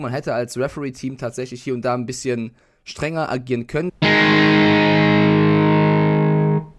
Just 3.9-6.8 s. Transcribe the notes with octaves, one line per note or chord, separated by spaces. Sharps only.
D#3 G#3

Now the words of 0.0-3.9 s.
Man hätte als Referee-Team tatsächlich hier und da ein bisschen strenger agieren können.